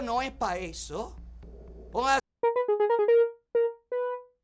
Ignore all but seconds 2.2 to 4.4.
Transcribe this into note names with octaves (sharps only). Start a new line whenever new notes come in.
A#4
B4
G#4
G#4
A#4
G#4
A#4
A#4
B4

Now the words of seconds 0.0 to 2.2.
no es para eso. Pongan a